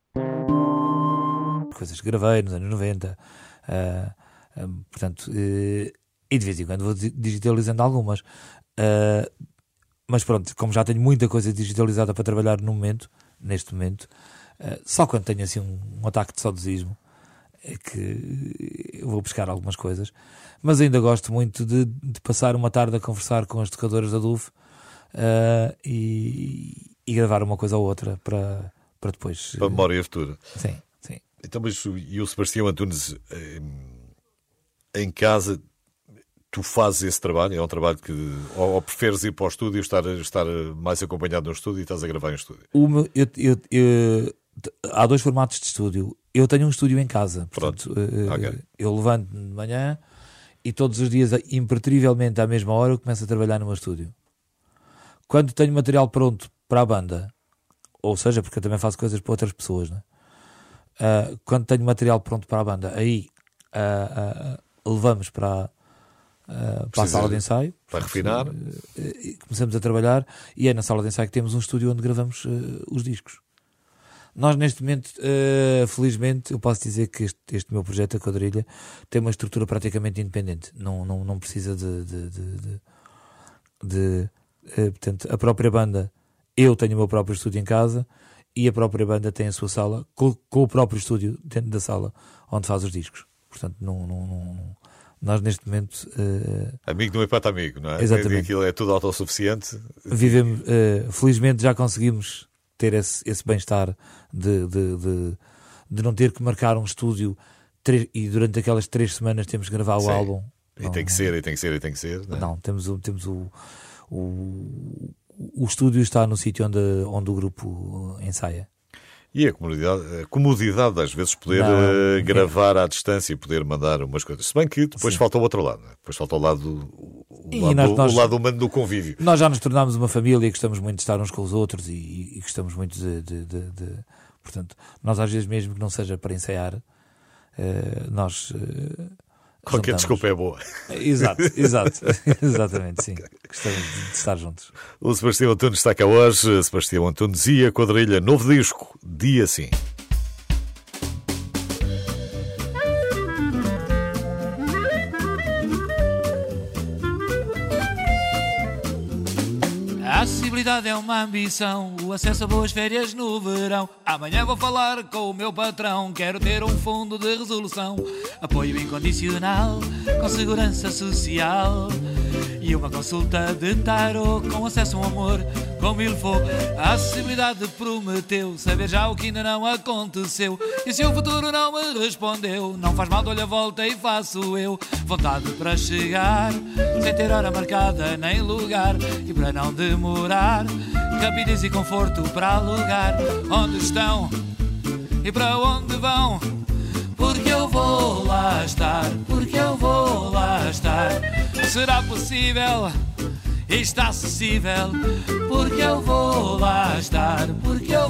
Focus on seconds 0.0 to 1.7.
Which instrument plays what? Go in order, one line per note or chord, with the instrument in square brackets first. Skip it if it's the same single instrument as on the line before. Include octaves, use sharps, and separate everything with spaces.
[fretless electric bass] C3 [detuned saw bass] D#3
[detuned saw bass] D#3 [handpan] D4 [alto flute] C6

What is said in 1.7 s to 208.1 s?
coisas que gravei nos anos 90, uh, uh, portanto, uh, e de vez em quando vou digitalizando algumas. Uh, mas pronto, como já tenho muita coisa digitalizada para trabalhar no momento, neste momento, só quando tenho assim um, um ataque de saudosismo, é que eu vou buscar algumas coisas, mas ainda gosto muito de, de passar uma tarde a conversar com as tocadoras da DUF uh, e, e, gravar uma coisa ou outra para, para depois. Para a memória futura. Sim, sim. Então, mas e o Sebastião Antunes eh, em casa, tu fazes esse trabalho? É um trabalho que. Ou, ou preferes ir para o estúdio, estar, estar mais acompanhado no estúdio e estás a gravar em estúdio? O meu, eu, eu, eu, há dois formatos de estúdio. Eu tenho um estúdio em casa. Portanto, uh, okay. eu levanto de manhã e todos os dias, impertrivelmente à mesma hora, eu começo a trabalhar no meu estúdio. Quando tenho material pronto para a banda, ou seja, porque eu também faço coisas para outras pessoas, né? Uh, quando tenho material pronto para a banda, aí uh, levamos para, uh, para a sala de ensaio. Para refinar. Uh, começamos a trabalhar e é na sala de ensaio que temos um estúdio onde gravamos os discos. Nós, neste momento, felizmente, eu posso dizer que este, este, meu projeto, a Quadrilha, tem uma estrutura praticamente independente. Não, não, não precisa de. de, de, de, de portanto, a própria banda, eu tenho o meu próprio estúdio em casa e a própria banda tem a sua sala com, com o próprio estúdio dentro da sala onde faz os discos. Portanto, não, não, não nós neste momento. Uh, amigo não empata amigo, não é? Exatamente. Aquilo é tudo autossuficiente. Vivemos, uh, felizmente já conseguimos ter esse, esse bem-estar de, de, de, de, não ter que marcar um estúdio e durante aquelas três semanas temos que gravar Sim. o álbum. E não, tem que ser, e tem que ser, e tem que ser. Não, é? não temos, o, temos o, o, o estúdio está no sítio onde, onde o grupo ensaia. E a comodidade, a comodidade às vezes poder não, uh, gravar é... à distância e poder mandar umas coisas. Se bem que depois Sim. falta o outro lado, né? depois falta o lado, o, lado, nós, nós, o lado humano do convívio. Nós já nos tornámos uma família e gostamos muito de estar uns com os outros e, e gostamos muito de, de, de, de, Portanto, nós às vezes mesmo que não seja para ensaiar, uh, nós... Uh, Qualquer desculpa é boa. Exato, exato. Exatamente, sim. Gostamos de estar juntos. O Sebastião Antunes está cá hoje. Sebastião Antunes e a quadrilha Novo Disco, dia sim. A acessibilidade é uma ambição, o acesso a boas férias no verão. Amanhã vou falar com o meu patrão, quero ter um fundo de resolução. Apoio incondicional, com segurança social. E uma consulta de tarot com acesso a um amor como ele for. A acessibilidade prometeu saber já o que ainda não aconteceu. E se o futuro não me respondeu, não faz mal, dou-lhe a volta e faço eu. Vontade para chegar, sem ter hora marcada nem lugar. E para não demorar, rapidez e conforto para alugar. Onde estão e para onde vão? Porque eu vou lá estar, porque eu vou lá estar. Será possível? Está acessível, porque eu vou lá estar, porque eu